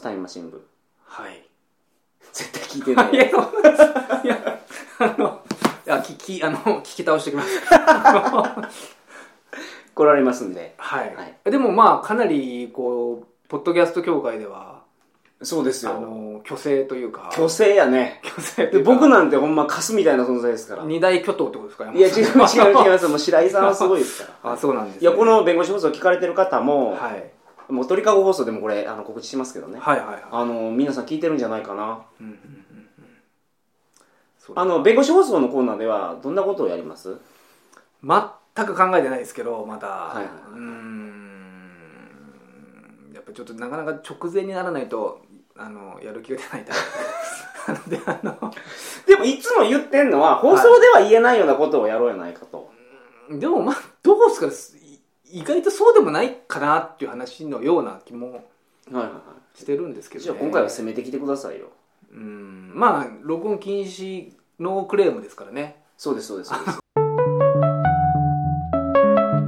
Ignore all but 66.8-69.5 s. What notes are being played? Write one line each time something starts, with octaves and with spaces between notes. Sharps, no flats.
D3 A4
B4
D3
C#5
D3
E5
E2 F#5
D3
E2
C#4 E5
C#5
G#3
E5
D3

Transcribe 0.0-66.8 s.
タイムマシン部。あ。はい。絶対聞いてないい。や、いや、あの、いや、聞 き、あの、聞き倒しておきます。来られますんで。はい。はいでもまあ、かなり、こう、ポッドキャスト協会では、そうですあの、虚勢というか、虚勢やね。で虚勢というか、僕なんてほんまカスみたいな存在ですから。い二大巨頭ってことですかや、違う違う違います。もう白井さんはすごいですから。あ、そうなんです、ね。いや、こ、の弁護士放送聞かれてる方も、はい。もう鳥かご放送でもこれ、あの、告知しますけどね。はいはいはい。あの、皆さん聞いてるんじゃないかな。うんあの、弁護士放送のコーナーでは、どんなことをやります？全く考えてないですけどまだ、いはいうーん。やっぱちょっとなかなか直前にならないとあのやる気が出ないタイプ。であの。でも、いつも言ってんのは、放送では言えないようなことをやろうやないかと。でもまあどうですか？い意外とそうでもないかなっていう話のような気もはいはいはい。してるんですけど、ね、じゃあ今回は攻めてきてくださいよ。うんまあ録音禁止ノークレームですからねそうです、そうです、そうです。